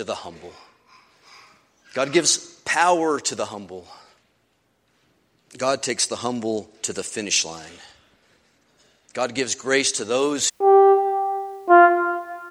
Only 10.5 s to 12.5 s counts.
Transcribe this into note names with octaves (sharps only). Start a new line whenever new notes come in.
G4
F4